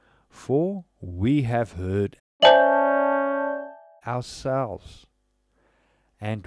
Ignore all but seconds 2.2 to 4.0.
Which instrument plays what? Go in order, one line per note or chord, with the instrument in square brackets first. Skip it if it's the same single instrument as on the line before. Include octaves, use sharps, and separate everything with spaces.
[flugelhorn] C#4 [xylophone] C5 F#7 [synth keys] D5 A5 G6 [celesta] E5 G#5